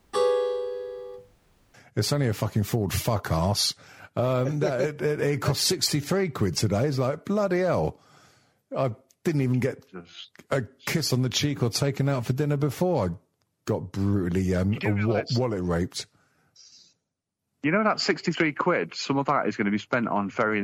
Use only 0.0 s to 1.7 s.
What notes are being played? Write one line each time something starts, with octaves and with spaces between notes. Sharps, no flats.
G4 G#4 B4 C#5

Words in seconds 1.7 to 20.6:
It's only a fucking Ford fuck ass. Um, that, it, it, it cost sixty three quid today. It's like bloody hell. I didn't even get a kiss on the cheek or taken out for dinner before I got brutally um, wa- wallet raped. You know that 63 quid, some of that is going to be spent on ferrying